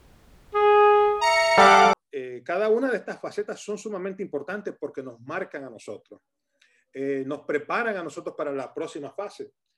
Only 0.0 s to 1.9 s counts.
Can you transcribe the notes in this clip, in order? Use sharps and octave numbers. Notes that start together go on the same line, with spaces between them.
G#4
E5 A#5 C#7
G3 A4 F5 F#5 D6